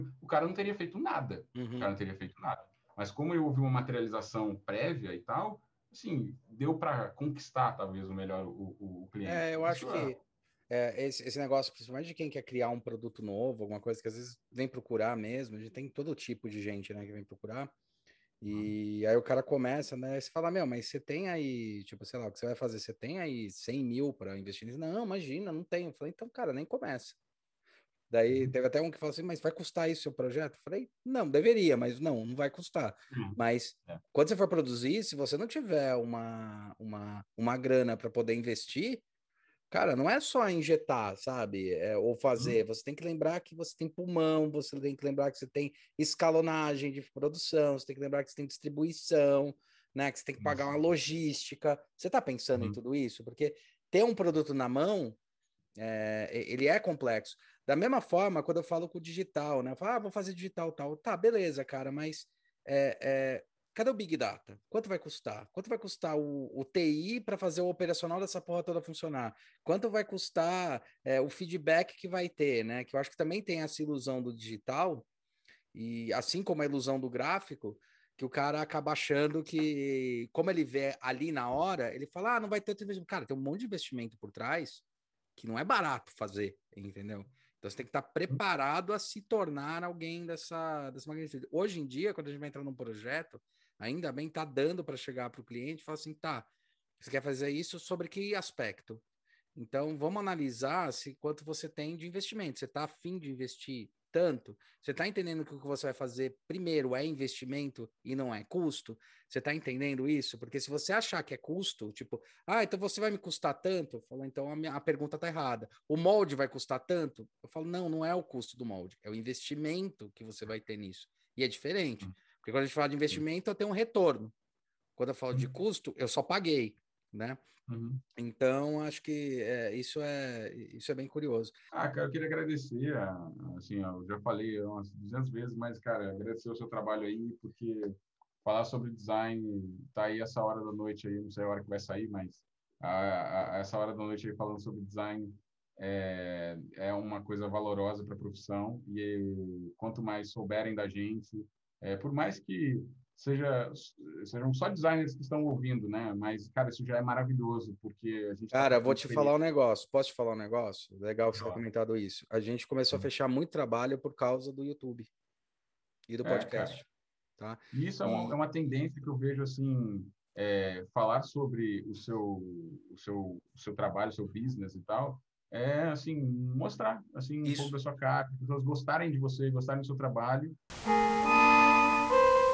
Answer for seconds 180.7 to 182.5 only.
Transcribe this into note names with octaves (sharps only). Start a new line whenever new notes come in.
A3 G#4 A#4
A#3 D4 A5 B5 D#6
B4 C5